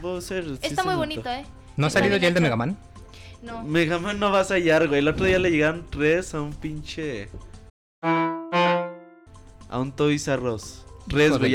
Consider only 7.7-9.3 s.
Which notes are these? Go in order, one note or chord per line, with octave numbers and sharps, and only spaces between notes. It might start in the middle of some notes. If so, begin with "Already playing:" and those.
E3
F3